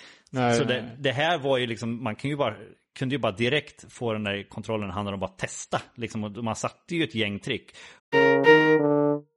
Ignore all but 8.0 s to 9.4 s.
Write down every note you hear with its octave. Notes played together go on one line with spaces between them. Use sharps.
C#3 A#4
D#3 A#4
D3